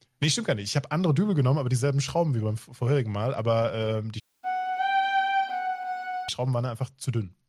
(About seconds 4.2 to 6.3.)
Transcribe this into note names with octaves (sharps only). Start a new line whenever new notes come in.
F#5
G5
F#5
F#5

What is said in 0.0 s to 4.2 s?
Nee, stimmt gar nicht. Ich habe andere Dübel genommen, aber dieselben Schrauben wie beim vorherigen Mal, aber ähm, die